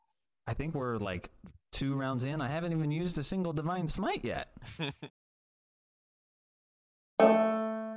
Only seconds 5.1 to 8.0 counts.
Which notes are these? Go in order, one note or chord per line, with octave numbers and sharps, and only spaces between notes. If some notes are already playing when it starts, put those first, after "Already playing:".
A3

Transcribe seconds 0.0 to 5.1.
I think we're like two rounds in. I haven't even used a single divine smite yet.